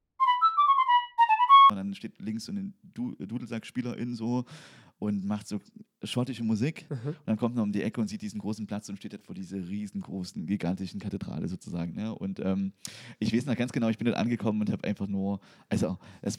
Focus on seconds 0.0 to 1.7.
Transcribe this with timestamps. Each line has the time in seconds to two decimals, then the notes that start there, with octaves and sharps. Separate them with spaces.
0.20 C6
0.26 B5
0.42 E6
0.57 D6
0.67 C#6
0.77 C6
0.88 B5
1.18 A#5
1.29 A5
1.39 B5
1.49 C#6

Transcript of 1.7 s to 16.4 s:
und dann steht links so ein du Dudelsack-SpielerIn so und macht so schottische Musik Mhm. und dann kommt man um die Ecke und sieht diesen großen Platz und steht halt vor dieser riesengroßen, gigantischen Kathedrale sozusagen. Ne? Und ähm, ich weiß noch ganz genau, ich bin dort angekommen und habe einfach nur, also es